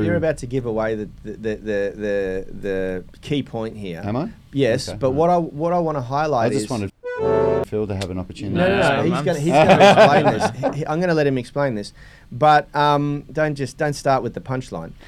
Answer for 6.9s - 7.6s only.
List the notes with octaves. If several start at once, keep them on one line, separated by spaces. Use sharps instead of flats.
B4
E2 C3 F#3 A3 A4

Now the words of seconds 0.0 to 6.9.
you're about to give away the the, the, the, the, the key point here. Am I? Yes, Okay, but what I what I want to highlight is I just is wanted